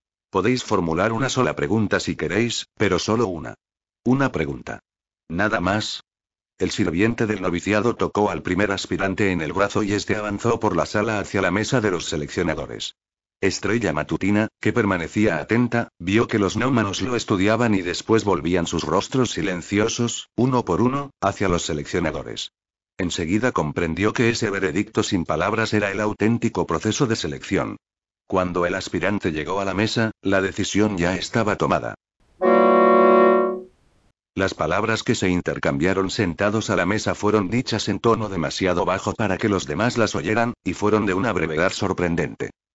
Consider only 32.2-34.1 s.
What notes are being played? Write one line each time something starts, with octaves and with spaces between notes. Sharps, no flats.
E3 F#3 G3 A#3 F4 F#4